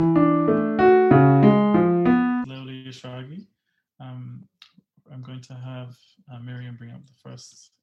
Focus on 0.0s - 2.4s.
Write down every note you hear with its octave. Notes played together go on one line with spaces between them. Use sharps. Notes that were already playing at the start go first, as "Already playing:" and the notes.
Already playing: E3
D4
A3
F#4
C#3
G#3
F3
B3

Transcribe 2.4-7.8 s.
Leuli Eshraghi. Um, I'm going to have uh, Miriam bring up the first